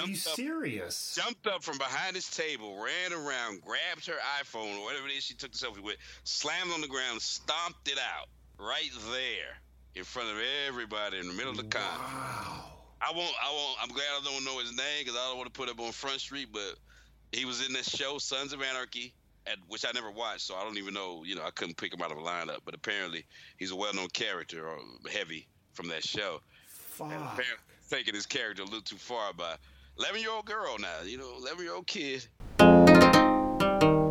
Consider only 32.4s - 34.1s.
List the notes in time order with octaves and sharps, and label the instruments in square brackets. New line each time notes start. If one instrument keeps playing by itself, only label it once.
[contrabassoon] F2 [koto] G#3
[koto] D#4
F4
C4 D#4
C4 D#4
G3
D#3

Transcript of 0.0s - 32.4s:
Are you Jumped up- serious? jumped up from behind his table, ran around, grabbed her iPhone or whatever it is she took the selfie with, slammed on the ground, stomped it out right there in front of everybody in the middle of the con. Wow. I won't. I won't. I'm glad I don't know his name because I don't want to put up on Front Street. But he was in this show, Sons of Anarchy, at, which I never watched, so I don't even know. You know, I couldn't pick him out of a lineup. But apparently, he's a well-known character or heavy from that show. Fuck. Apparently, taking his character a little too far by 11 year old girl now, you know, 11 year old kid.